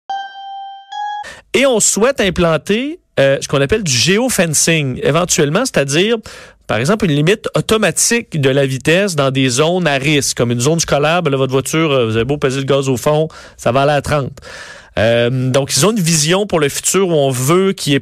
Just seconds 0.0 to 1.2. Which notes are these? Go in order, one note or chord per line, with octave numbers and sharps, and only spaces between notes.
G5
G#5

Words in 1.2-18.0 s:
Et on souhaite implanter ce qu'on appelle du géofencing, éventuellement, c'est-à-dire, par exemple, une limite automatique de la vitesse dans des zones à risque, comme une zone scolaire, ben votre voiture, euh, vous avez beau peser le gaz au fond, ça va aller à 30. Euh, donc, ils ont une vision pour le futur où on veut qu'il n'y ait